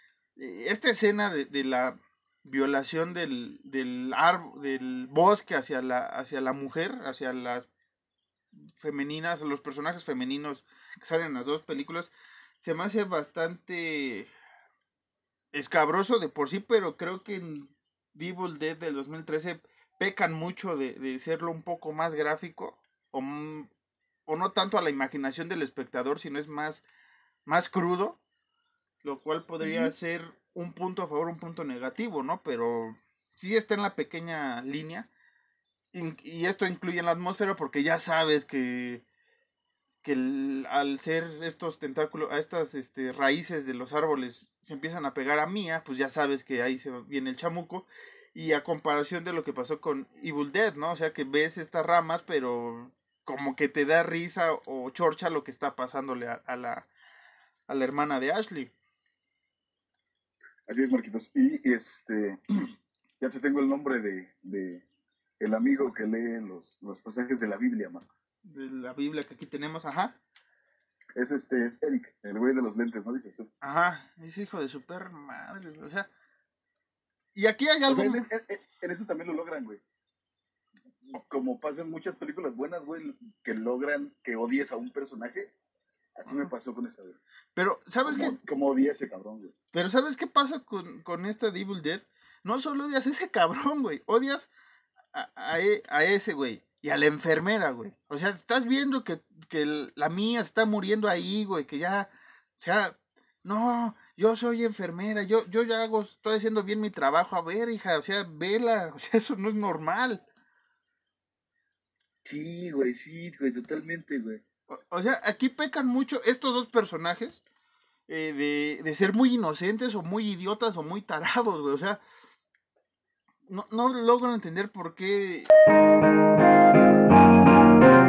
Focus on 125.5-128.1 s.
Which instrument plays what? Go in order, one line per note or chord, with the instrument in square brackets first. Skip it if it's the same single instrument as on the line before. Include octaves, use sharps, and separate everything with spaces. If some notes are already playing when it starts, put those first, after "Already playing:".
Already playing: [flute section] D#5
[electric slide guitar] D#3 G#3 D#4
D#3 G#3 D#4
[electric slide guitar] D#3 G#3 C4 F4 [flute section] F5
[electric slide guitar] D#3 G#3 C4 F4
[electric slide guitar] F#2 D#3 A#3 C#4 F4 [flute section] G#5
[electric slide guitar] F#2 D#3 A#3 C#4 F4
[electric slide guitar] C3 F#3 C4 F4 [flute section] C5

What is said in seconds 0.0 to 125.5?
eh, esta escena de, de la violación del, del, árbol, del bosque hacia la, hacia la mujer, hacia las femeninas, los personajes femeninos que salen en las dos películas, se me hace bastante escabroso de por sí, pero creo que en Evil Dead del 2013 pecan mucho de, de serlo un poco más gráfico o, o no tanto a la imaginación del espectador, sino es más, más crudo, lo cual podría ser un punto a favor, un punto negativo, ¿no? Pero sí está en la pequeña línea. In- Y esto incluye en la atmósfera porque ya sabes que, que el- al ser estos tentáculos, a estas este, raíces de los árboles se empiezan a pegar a Mía, pues ya sabes que ahí se viene el chamuco. Y a comparación de lo que pasó con Evil Dead, ¿no? O sea que ves estas ramas, pero como que te da risa o chorcha lo que está pasándole a, a la, a la hermana de Ashley. Así es, Marquitos. Y, este, ya te tengo el nombre de, el amigo que lee los, pasajes de la Biblia, Marco. De la Biblia que aquí tenemos, ajá. Es este, es Eric, el güey de los lentes, ¿no? Dices tú. Ajá, es hijo de super madre, o sea. Y aquí hay O algo. sea, en, en- en- en eso también lo logran, güey. Como pasa en muchas películas buenas, güey, que logran que odies a un personaje. Así me pasó con esta, güey. Pero, ¿sabes qué? Como, odié a ese cabrón, güey. Pero ¿sabes qué pasa con, con esta de Evil Dead? No solo odias a ese cabrón, güey. Odias a, a e- a ese, güey. Y a la enfermera, güey. O sea, estás viendo que, que la mía está muriendo ahí, güey. Que ya, o sea, no, yo soy enfermera. Yo, yo ya hago, estoy haciendo bien mi trabajo. A ver, hija, o sea, vela. O sea, eso no es normal. Sí, güey, sí, güey, totalmente, güey. O, o sea, aquí pecan mucho estos dos personajes eh, de, de ser muy inocentes o muy idiotas o muy tarados, güey. O sea, no, no logro entender por qué